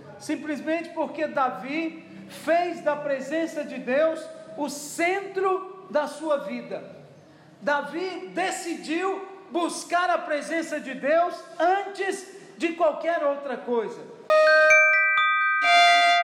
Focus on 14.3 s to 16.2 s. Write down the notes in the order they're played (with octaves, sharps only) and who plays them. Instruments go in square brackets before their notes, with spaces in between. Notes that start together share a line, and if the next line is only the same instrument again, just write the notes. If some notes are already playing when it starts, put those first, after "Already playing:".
Already playing: [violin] D#5 [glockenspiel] D#6
[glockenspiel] G6
D7
B6
D#6
G6
[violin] F5 [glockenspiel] D7
[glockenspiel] B6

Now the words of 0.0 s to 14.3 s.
Simplesmente porque Davi fez da presença de Deus o centro da sua vida. Davi decidiu buscar a presença de Deus antes de qualquer outra coisa.